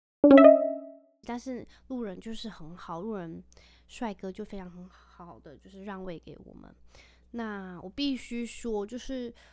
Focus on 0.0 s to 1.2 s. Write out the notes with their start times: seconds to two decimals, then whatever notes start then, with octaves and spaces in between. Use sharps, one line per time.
0.24 D4
0.31 C#4
0.37 E5
0.44 D#5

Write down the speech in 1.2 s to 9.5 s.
但是路人就是很好，路人帅哥就非常很好的就是让位给我们。那我必须说，就是